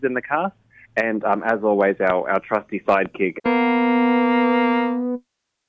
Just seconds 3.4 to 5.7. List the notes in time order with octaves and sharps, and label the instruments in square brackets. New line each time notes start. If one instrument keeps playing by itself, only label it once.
[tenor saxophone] A#3 [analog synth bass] B3